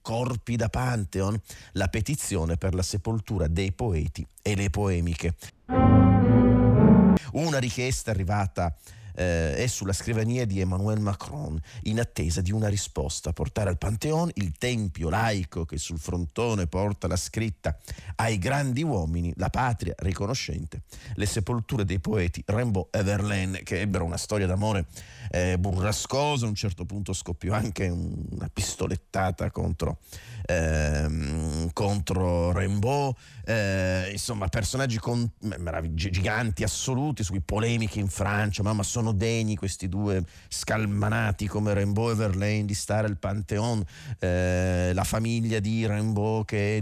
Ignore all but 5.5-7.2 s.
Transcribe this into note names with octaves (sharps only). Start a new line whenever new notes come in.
G#1 D#2 F#3 C4
A#1 A2 G3 B3
D#2 C3 F#3 G#3 A3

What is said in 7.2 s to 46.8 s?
Una richiesta arrivata eh, è sulla scrivania di Emmanuel Macron in attesa di una risposta. Portare al Pantheon il tempio laico che sul frontone porta la scritta ai grandi uomini, la patria riconoscente, le sepolture dei poeti Rimbaud e Verlaine che ebbero una storia d'amore eh, burrascosa, a un certo punto scoppiò anche una pistolettata contro, ehm, contro Rimbaud, eh, insomma personaggi con, giganti assoluti sui polemiche in Francia, ma sono sono degni questi due scalmanati come Rimbaud e Verlaine di stare al Pantheon, eh, la famiglia di Rimbaud che